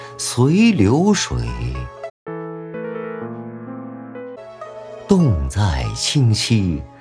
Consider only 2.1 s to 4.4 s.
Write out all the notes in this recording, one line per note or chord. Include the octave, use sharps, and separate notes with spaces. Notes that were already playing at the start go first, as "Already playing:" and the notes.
E3 A4
A3 B4
A#4
A4
A#4
A#2
C4
B4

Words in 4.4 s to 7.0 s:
洞在清溪